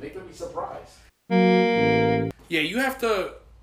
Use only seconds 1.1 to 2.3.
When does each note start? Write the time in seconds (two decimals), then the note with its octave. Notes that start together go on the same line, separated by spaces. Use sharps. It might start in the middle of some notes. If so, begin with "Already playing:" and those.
1.31 F#3 A#3
1.76 A1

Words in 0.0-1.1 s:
Make them be surprised.